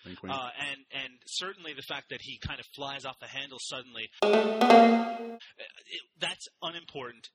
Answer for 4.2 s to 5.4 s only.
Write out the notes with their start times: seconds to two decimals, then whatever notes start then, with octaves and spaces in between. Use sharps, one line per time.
4.22 G#3
4.33 A3
4.61 B3
4.70 A#3